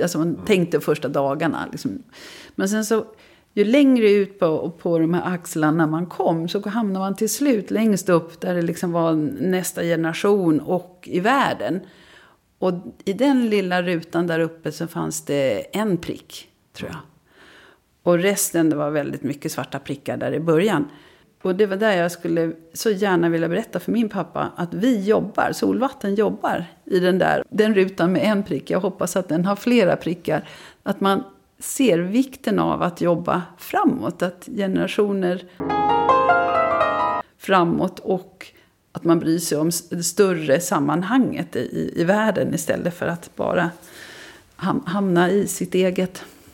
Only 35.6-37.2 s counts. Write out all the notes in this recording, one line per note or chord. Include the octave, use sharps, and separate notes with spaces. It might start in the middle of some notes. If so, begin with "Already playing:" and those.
Already playing: F2 C#3 E3
G#4 G#5
A#4 A#5
C5 C6
F5 F6
D#6
E5 E6
D6
D#5 D#6
B5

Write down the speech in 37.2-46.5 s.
framåt och att man bryr sig om det större sammanhanget i, i världen istället för att bara hamna i sitt eget.